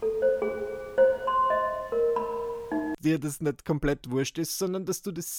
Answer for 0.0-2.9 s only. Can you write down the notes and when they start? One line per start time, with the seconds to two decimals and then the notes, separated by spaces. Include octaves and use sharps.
0.02 A4
0.22 C5
0.42 G#4
0.98 C5
1.27 C6
1.50 D#5
1.92 A#4
2.16 B5
2.72 D#4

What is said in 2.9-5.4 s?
dir das nicht komplett wurscht ist, sondern dass du das